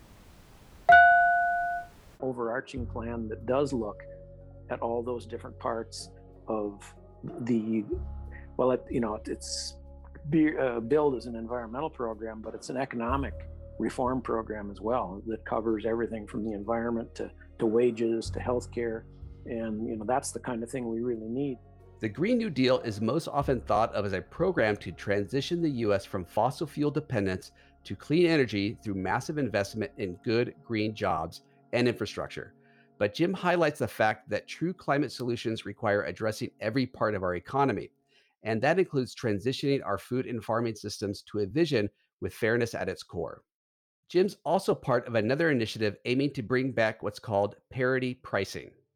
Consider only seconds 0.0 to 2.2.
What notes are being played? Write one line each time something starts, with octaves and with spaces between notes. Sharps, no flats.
F5 F#6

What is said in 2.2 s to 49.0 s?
overarching plan that does look at all those different parts of the, well, it, you know, it's uh, billed as an environmental program, but it's an economic reform program as well that covers everything from the environment to, to wages to healthcare. And, you know, that's the kind of thing we really need. The Green New Deal is most often thought of as a program to transition the U.S. from fossil fuel dependence to clean energy through massive investment in good green jobs and infrastructure. But Jim highlights the fact that true climate solutions require addressing every part of our economy. And that includes transitioning our food and farming systems to a vision with fairness at its core. Jim's also part of another initiative aiming to bring back what's called parity pricing.